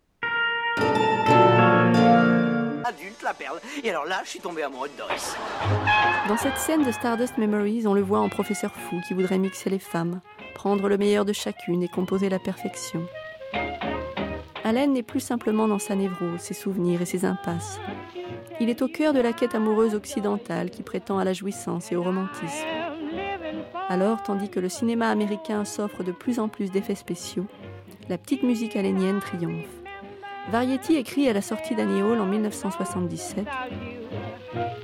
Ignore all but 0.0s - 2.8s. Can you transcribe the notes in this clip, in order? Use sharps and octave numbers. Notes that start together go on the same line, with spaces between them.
A#4
G2 A4
A5
A#2 D3 F#3 A4
F3 A#3 C#5
D3 F5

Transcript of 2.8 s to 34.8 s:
adulte, la perle. Et alors là, je suis tombé amoureux de Doris. Dans cette scène de Stardust Memories, on le voit en professeur fou qui voudrait mixer les femmes, prendre le meilleur de chacune et composer la perfection. Allen n'est plus simplement dans sa névrose, ses souvenirs et ses impasses. Il est au cœur de la quête amoureuse occidentale qui prétend à la jouissance et au romantisme. Alors, tandis que le cinéma américain s'offre de plus en plus d'effets spéciaux, la petite musique alénienne triomphe. Variety écrit à la sortie d'Annie Hall en 1977